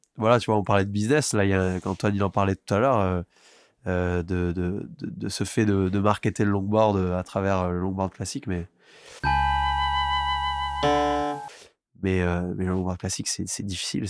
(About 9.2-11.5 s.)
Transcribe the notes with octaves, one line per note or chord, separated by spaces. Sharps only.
C#2 G#5 A5 B5 G6
D3